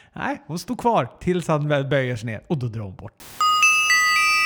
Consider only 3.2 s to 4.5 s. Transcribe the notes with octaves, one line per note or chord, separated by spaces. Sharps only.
D#6
E7
B6
D7